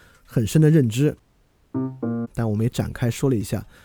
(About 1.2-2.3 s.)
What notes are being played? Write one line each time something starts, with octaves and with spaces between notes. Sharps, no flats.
C3
A#2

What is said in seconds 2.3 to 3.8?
但我们也展开说了一下，